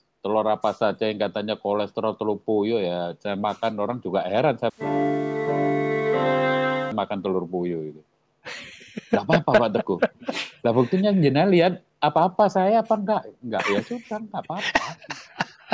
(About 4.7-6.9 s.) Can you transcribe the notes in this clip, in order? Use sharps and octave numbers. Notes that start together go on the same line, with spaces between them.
D3 G3 A3 D4 F4
D3 G3 A3 D4 F4
D3 G3 C4 D4 F4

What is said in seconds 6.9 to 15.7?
makan telur puyuh itu. Gak apa-apa Pak Teguh. Lah buktinya jenengan lihat apa-apa saya apa enggak? Enggak ya sudah enggak apa-apa.